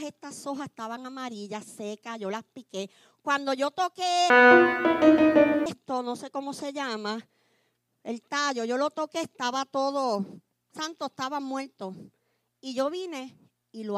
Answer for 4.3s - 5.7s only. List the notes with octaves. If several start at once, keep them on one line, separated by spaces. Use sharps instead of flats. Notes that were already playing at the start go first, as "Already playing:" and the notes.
Already playing: B3
F4
E4
D#4
D#4
D4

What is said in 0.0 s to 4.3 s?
estas hojas estaban amarillas, secas, yo las piqué. Cuando yo toqué